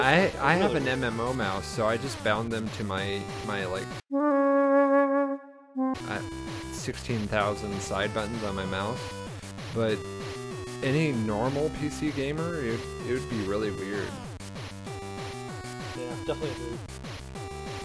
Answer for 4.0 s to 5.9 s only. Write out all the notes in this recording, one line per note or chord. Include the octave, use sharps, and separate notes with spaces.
C#4
D4
C#4
C4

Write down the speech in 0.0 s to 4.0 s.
I I have an MMO mouse, so I just bound them to my my like